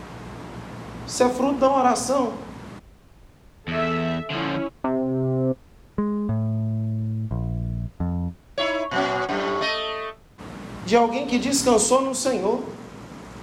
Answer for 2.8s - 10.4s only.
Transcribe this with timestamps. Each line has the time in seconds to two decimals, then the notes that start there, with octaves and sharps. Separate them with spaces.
3.68 E2 A4 E5
4.31 D3 F3 C#4 E4
4.84 C3
5.98 G#3
6.29 A2
7.31 A#1
8.00 F2
8.58 D#4 E4 C#5
8.91 A#2 F#3 C#4
9.29 F#2 A2 G3
9.61 A3 A4 D#5